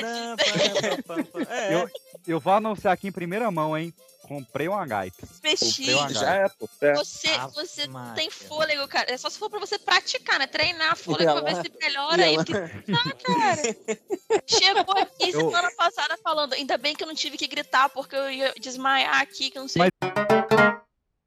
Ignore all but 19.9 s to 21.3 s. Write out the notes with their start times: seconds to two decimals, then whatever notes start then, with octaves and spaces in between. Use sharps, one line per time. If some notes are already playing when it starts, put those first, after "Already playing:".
20.02 F#3
20.16 G#3
20.29 G3 A3
20.51 A3
20.57 G#3 A#3